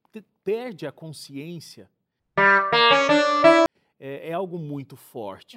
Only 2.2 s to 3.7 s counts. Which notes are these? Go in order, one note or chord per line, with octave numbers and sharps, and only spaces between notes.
G3
A#3
C#4
D4
E4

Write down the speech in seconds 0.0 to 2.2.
perde a consciência,